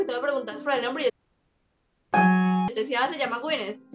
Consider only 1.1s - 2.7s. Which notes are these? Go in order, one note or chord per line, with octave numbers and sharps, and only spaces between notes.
F#3 G#5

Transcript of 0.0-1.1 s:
tú me preguntabas por el nombre y